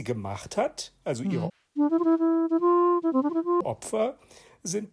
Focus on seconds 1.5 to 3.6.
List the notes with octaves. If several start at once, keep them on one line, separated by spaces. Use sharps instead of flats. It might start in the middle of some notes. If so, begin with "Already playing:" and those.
D4
E4
F4
E4
E4
E4
F4
E4
C4
D4
F4
E4
F4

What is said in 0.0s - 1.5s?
gemacht hat. Also ihre